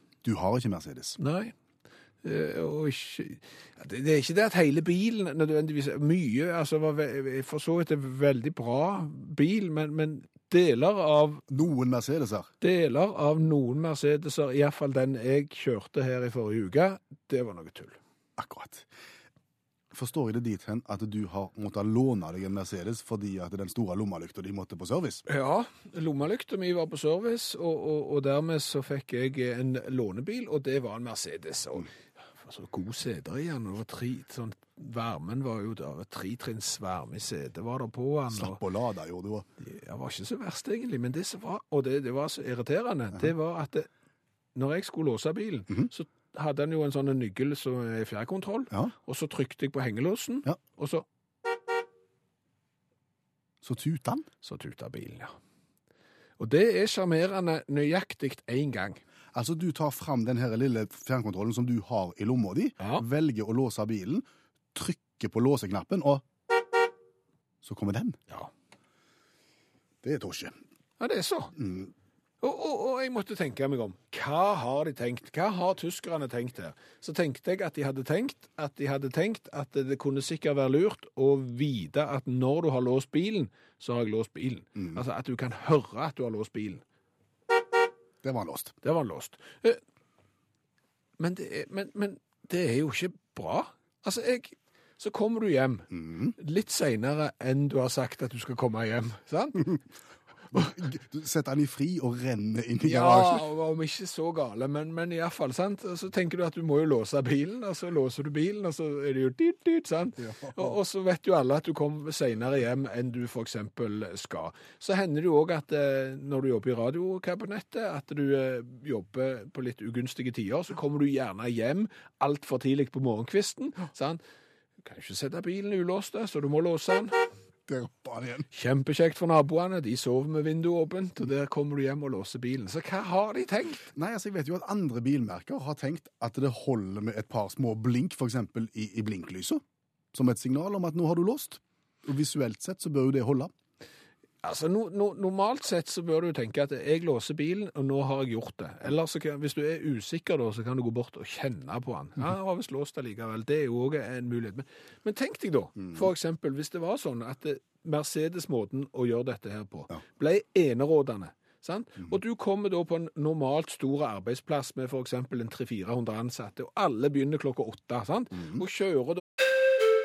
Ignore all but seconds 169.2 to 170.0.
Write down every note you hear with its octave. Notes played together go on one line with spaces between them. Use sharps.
C5
A4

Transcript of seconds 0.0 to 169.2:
Du har ikke Mercedes. Nei. Eh, ikke, det, det er ikke det at hele bilen nødvendigvis er mye, altså var for så vidt en veldig bra bil, men, men deler av Noen Mercedeser. deler av noen Mercedeser, iallfall den jeg kjørte her i forrige uke, det var noe tull. Akkurat. Forstår jeg det dit hen at du har måttet låne deg en Mercedes fordi at den store lommelykta di måtte på service? Ja, lommelykta mi var på service, og, og, og dermed så fikk jeg en lånebil, og det var en Mercedes. Og altså, god seter igjen, det var tre, sånn, varmen var jo der, tretrinns varme i setet var det på han. Slapp å lade, gjorde du òg. Det var ikke så verst egentlig, men det som var, og det, det var så irriterende, det var at det, når jeg skulle låse bilen, så hadde han jo en sånn nøkkel som er fjærkontroll, Ja. og så trykte jeg på hengelåsen, Ja. og så, Så tuta han. så tuta bilen, ja. Og det er sjarmerende nøyaktig én gang. Altså, du tar fram den her lille fjernkontrollen som du har i lomma di, Ja. velger å låse bilen, trykker på låseknappen, og så kommer den. Ja. Det er tosje. Ja, det er så. Og, og, og jeg måtte tenke meg om. Hva har de tenkt? Hva har tyskerne tenkt her? Så tenkte jeg at de hadde tenkt at de hadde tenkt at det kunne sikkert være lurt å vite at når du har låst bilen, så har jeg låst bilen. Altså at du kan høre at du har låst bilen. Det var låst. Der var låst. Eh, Men det er, men, men det er jo ikke bra. Altså, jeg Så kommer du hjem litt seinere enn du har sagt at du skal komme hjem. sant? Du setter den i fri og renner inn i Ja, garasjen. Ja, om ikke så gale, men, men i hvert fall, sant? Så tenker du at du må jo låse bilen, og så låser du bilen, og så er det jo dyrt, dyrt, sant? Og, og så vet jo alle at du kommer senere hjem enn du eksempel skal. Så hender det jo også at eh, når du jobber i radiokabinettet, at du eh, jobber på litt ugunstige tider, så kommer du gjerne hjem alt for tidlig på morgenkvisten, sant? Du kan ikke sette bilen ulåst, så du må låse den. Der var igjen. Kjempekjekt for naboene, de sover med vinduet åpent, og der kommer du hjem og låser bilen. Så hva har de tenkt? Nei, altså jeg vet jo at andre bilmerker har tenkt at det holder med et par små blink, eksempel i, i blinklysa, som et signal om at nå har du låst. Og visuelt sett så bør jo det holde. Altså, no, no, Normalt sett så bør du tenke at jeg låser bilen, og nå har jeg gjort det. Eller kan, hvis du er usikker, da, så kan du gå bort og kjenne på den. Ja, jeg har visst låst allikevel. likevel. Det er jo òg en mulighet. Men, men tenk deg da, for eksempel, hvis det var sånn at Mercedes-måten å gjøre dette her på ble enerådende. Sant? Og du kommer da på en normalt stor arbeidsplass med f.eks. en 300-400 ansatte, og alle begynner klokka åtte, sant? og kjører